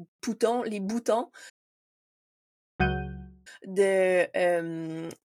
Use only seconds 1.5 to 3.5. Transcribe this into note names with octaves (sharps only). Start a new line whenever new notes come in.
C#2 F#3 F#5 G6 D#7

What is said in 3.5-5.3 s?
de euh,